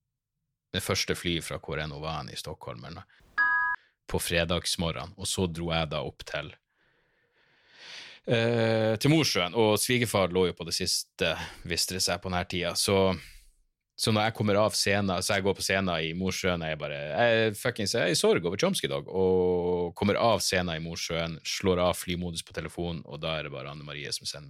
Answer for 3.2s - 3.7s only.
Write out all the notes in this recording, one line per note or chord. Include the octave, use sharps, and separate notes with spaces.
B5 D#6 G6 G#6